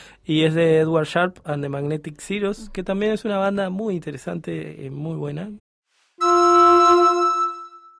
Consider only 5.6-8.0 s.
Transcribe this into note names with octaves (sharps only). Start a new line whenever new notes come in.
F4 E6